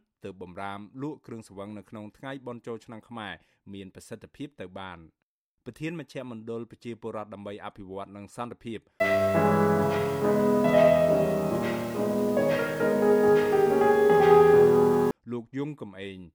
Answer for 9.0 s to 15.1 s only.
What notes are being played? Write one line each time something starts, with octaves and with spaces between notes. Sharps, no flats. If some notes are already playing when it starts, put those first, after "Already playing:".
Already playing: G2 E5
E3 G#3 C#4
C#3
G#3 B3 D#4
E2 E5
D#5
E5
D#3 G3 C#4
A#2
G#3 B3 D#4
D#3 C#5
A#4
G#3 B3 D#4 A#4
G#4
D#3 G#4
G4
A#3 C#4
G#4
E2 G#4
G4
G#4
B2 G3 B3